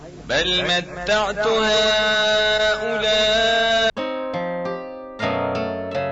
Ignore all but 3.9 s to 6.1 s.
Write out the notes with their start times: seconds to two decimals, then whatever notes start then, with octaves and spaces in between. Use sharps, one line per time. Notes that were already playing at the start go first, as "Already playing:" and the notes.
3.97 C4 D#4 C#5
4.33 F3
4.65 G4
5.19 F#2 B2 A3 D#5 F5 A#5
5.55 A3 A4
5.91 C#3 E5